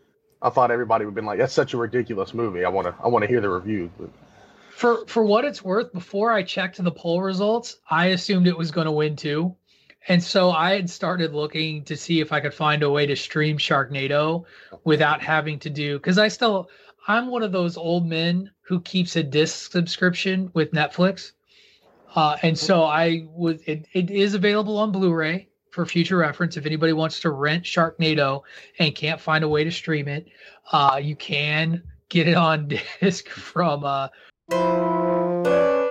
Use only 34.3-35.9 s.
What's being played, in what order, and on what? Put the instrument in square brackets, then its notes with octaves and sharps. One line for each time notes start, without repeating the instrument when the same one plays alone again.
[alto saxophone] F3 [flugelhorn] E4 [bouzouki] B4 C5
[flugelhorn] C#4 [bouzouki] D4 [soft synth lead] B4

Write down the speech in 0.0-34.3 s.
I thought everybody would have been like, "That's such a ridiculous movie." I want to I want to hear the reviews. But For for what it's worth, before I checked the poll results, I assumed it was going to win too. And so I had started looking to see if I could find a way to stream Sharknado without having to do because I still I'm one of those old men who keeps a disc subscription with Netflix. Uh, and so I would it, it is available on Blu-ray for future reference. If anybody wants to rent Sharknado and can't find a way to stream it, uh, you can get it on disc from uh,